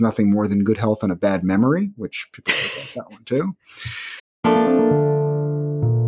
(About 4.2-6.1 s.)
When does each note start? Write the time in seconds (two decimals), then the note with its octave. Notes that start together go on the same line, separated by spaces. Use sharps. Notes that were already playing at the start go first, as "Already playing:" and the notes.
4.44 F3 A3 A#3 D4 F4
4.56 A#3
4.67 C4
4.79 A#3
4.91 D3
5.82 A#2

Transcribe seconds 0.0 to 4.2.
nothing more than good health and a bad memory," which people like that one too.